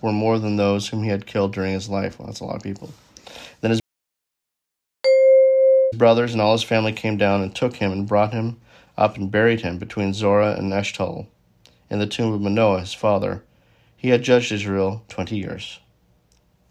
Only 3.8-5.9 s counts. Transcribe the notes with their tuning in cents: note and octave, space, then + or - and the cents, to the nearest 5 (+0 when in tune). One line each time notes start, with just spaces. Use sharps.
C5 +20